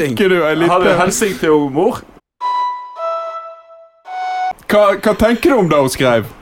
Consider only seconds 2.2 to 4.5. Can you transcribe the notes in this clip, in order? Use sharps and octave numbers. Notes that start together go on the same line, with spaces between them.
B5
E5
F#5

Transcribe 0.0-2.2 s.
tenker du? En Har du liten, hilsing til mor?